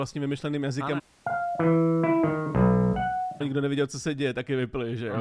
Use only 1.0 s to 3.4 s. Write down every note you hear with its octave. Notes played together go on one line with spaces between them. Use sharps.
F5
E3
E4
D#3
B1
F#5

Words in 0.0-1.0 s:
vlastně vymyšleným jazykem Ano.